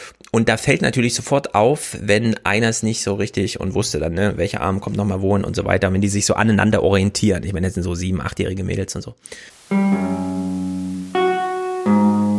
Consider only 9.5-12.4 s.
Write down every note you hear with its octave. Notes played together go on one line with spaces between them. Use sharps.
G3
F#2
F#4
G#2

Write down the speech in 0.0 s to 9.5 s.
Und da fällt natürlich sofort auf, wenn einer es nicht so richtig und wusste dann, ne, welcher Arm kommt nochmal wohin und so weiter, wenn die sich so aneinander orientieren. Ich meine, das sind so sieben, achtjährige Mädels und so.